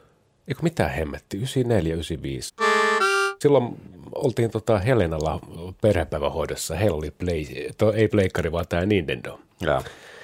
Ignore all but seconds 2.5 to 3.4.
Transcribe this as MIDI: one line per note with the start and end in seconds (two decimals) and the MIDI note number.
2.61 2.98 56
2.61 2.98 57
2.61 2.98 86
3.00 3.27 67
3.00 3.27 89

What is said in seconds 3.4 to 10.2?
Silloin oltiin tota Helenalla perhepäivähoidossa, heillä oli play, to, ei pleikkari, vaan tämä Nintendo. Ja